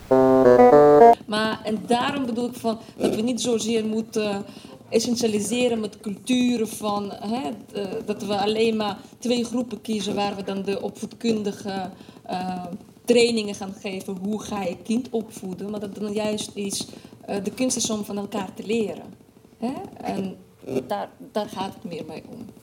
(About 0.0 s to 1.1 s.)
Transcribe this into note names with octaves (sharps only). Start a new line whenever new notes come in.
C3
B2
B3
D3
A#3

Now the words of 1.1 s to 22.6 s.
Maar, en daarom bedoel ik van, dat we niet zozeer moeten essentialiseren met culturen van hè, eh, dat we alleen maar twee groepen kiezen waar we dan de opvoedkundige eh, trainingen gaan geven. Hoe ga je kind opvoeden? Maar dat dan juist is eh, de kunst is om van elkaar te leren. Hè? En daar, daar gaat het meer mee om.